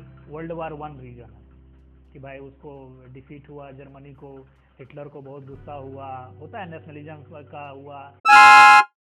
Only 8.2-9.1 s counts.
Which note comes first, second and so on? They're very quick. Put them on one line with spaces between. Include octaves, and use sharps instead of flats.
E6 G#5 F6 C6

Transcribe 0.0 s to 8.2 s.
वर्ल्ड वार वन रीजन कि भाई उसको डिफीट हुआ जर्मनी को हिटलर को बहुत गुस्सा हुआ, होता है नेशनलिज्म का हुआ